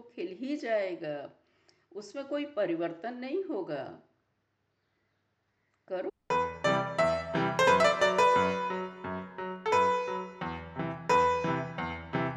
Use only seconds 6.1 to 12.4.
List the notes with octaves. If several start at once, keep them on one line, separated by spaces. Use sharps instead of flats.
E2 B4
C3 E3 G3 D5
E2 E5
C3 E3 G3
C5
F#2 B4
E5
D5
F#3 D5
B4
F#2
F#3
F#2
F#3
A4
F#2 B4
F#3
E2
C3 E3
E2 B4
C3 E3
E2
C3 E3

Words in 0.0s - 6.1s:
खिल ही जाएगा। उसमें कोई परिवर्तन नहीं होगा। करो,